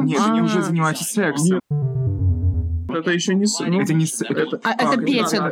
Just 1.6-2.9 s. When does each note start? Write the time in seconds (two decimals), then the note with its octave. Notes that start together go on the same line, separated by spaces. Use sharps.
1.70 D3
1.82 C3
1.95 C3
2.07 G2
2.18 F#2
2.30 E2
2.42 F#2
2.53 E2